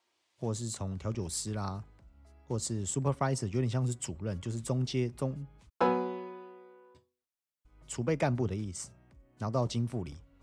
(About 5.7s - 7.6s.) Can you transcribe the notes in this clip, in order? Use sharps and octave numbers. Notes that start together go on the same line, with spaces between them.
F#3 B3 B4 G#5 E6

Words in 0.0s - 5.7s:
或是从调酒师啦。或是 supervisor 有点像是主任，就是中阶中